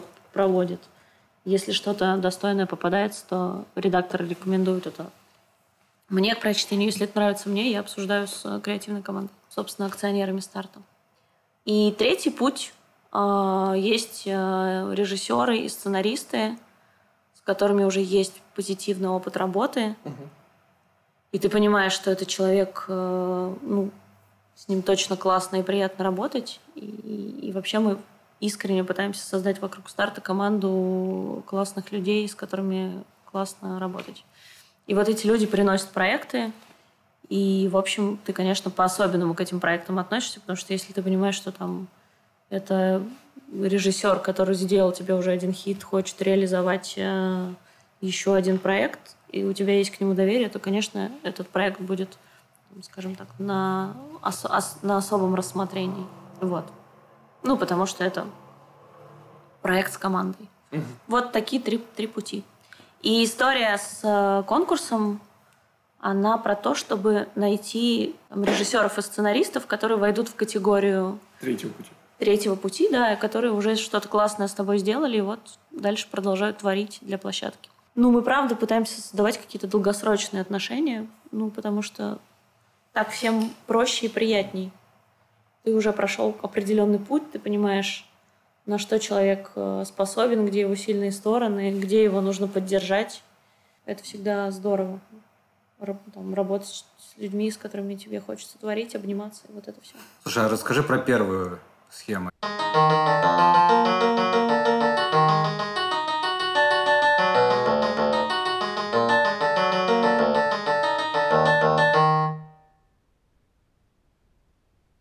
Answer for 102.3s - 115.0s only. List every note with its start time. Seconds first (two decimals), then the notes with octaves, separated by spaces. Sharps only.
102.43 G#3
102.59 D#4
102.74 D#3
102.90 D#3
103.06 D3
103.23 F2
103.38 F3
103.54 F3
103.69 A#3
103.85 F#3
104.01 A#3
104.17 F#3
104.33 A#3
104.49 D3
104.65 A#3
104.81 D3
104.97 F#4
105.13 D#3
105.29 G#3
105.45 G#3
105.59 G#3
105.76 F#4
105.91 D#4
106.08 D#4
106.23 F#4
106.40 F#4
106.55 D4
106.71 F#4
106.86 D4
107.02 D4
107.18 F#3
107.35 B2
107.50 G#3
107.66 D2
107.82 G#3
107.97 D2
108.13 D#4
108.30 F#4
108.46 F#4
108.61 G#3
108.77 G#3
108.93 A#2
109.09 D4
109.25 G#3
109.41 D3
109.56 F#3
109.72 F#3
109.88 A#3
110.03 D3
110.19 D2
110.35 D3
110.52 G#3
110.67 D3
110.83 D#4
110.99 D#4
111.14 D3
111.31 D#2
111.46 D4
111.61 D#2
111.78 D4
111.94 D#3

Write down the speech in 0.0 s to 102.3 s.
проводят. Если что-то достойное попадается, то редактор рекомендует это мне к прочтению. Если это нравится мне, я обсуждаю с креативной командой, собственно, акционерами старта. И третий путь. Э, есть э, режиссеры и сценаристы, с которыми уже есть позитивный опыт работы. Угу. И ты понимаешь, что этот человек, э, ну, с ним точно классно и приятно работать. И, и вообще мы искренне пытаемся создать вокруг старта команду классных людей, с которыми классно работать. И вот эти люди приносят проекты, и, в общем, ты, конечно, по-особенному к этим проектам относишься, потому что если ты понимаешь, что там это режиссер, который сделал тебе уже один хит, хочет реализовать э, еще один проект, и у тебя есть к нему доверие, то, конечно, этот проект будет скажем так, на, ос, ос, на особом рассмотрении. Вот. Ну, потому что это проект с командой. Угу. Вот такие три, три пути. И история с э, конкурсом, она про то, чтобы найти там, режиссеров и сценаристов, которые войдут в категорию... Третьего пути. Третьего пути, да, которые уже что-то классное с тобой сделали, и вот дальше продолжают творить для площадки. Ну, мы правда пытаемся создавать какие-то долгосрочные отношения, ну, потому что так всем проще и приятней. Ты уже прошел определенный путь, ты понимаешь, на что человек э, способен, где его сильные стороны, где его нужно поддержать. Это всегда здорово. Там, работать с людьми, с которыми тебе хочется творить, обниматься, и вот это все. Слушай, а расскажи про первую схему.